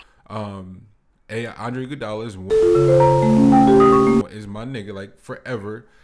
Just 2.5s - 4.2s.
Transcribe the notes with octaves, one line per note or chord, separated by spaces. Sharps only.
A4
F4
C#3
C5
A#5
A3
C#4
G5
G4
D#6
C#6
A#3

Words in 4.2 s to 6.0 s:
is my nigga like forever.